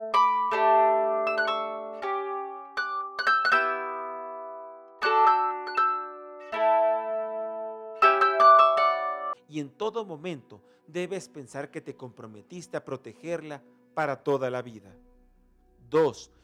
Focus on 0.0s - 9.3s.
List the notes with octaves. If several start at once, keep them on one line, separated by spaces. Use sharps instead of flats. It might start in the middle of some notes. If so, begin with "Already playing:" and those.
Already playing: A3
B5 D6
A3 D4 G4
E6
F#6
C#6 E6
C#4 G4
D6 F#6
F#6
E6 G6
F#6
B3 E4 G4 E6 G6
B3 D4 F#4 A4 D6 F#6
E6 G6
F#6
E6 G6
A3 E4 A4
C#4 E4 G4 E6 G6
E6 G6
D6 F#6
C#6 E6
D5 F#5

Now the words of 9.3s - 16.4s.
y en todo momento debes pensar que te comprometiste a protegerla para toda la vida. 2.